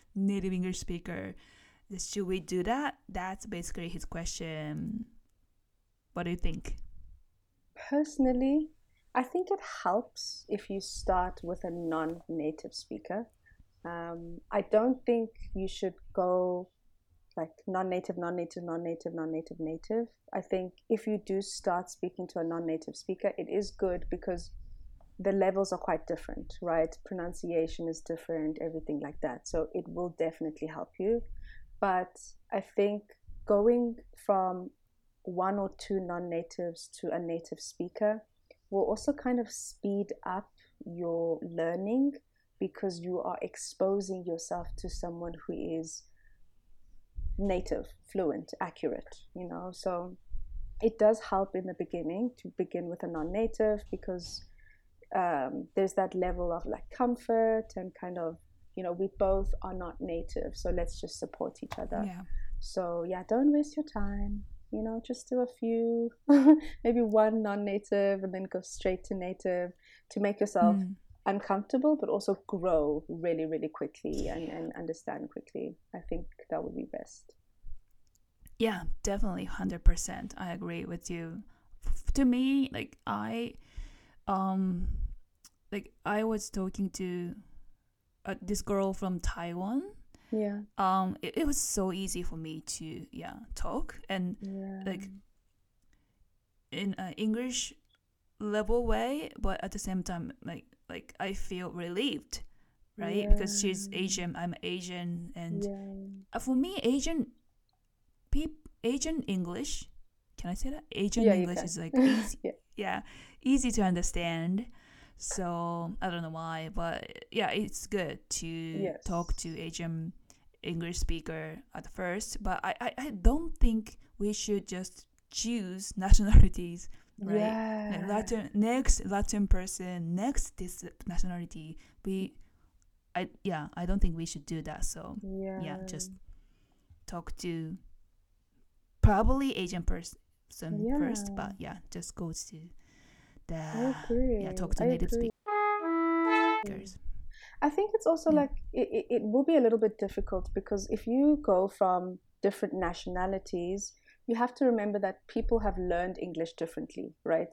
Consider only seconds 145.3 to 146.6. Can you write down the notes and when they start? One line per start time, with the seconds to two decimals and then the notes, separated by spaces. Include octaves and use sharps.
145.47 G#4
145.82 E4
146.26 A4